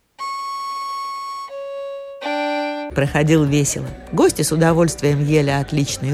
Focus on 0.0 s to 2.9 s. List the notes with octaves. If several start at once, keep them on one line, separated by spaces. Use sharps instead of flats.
C#6
C#5
D4 G5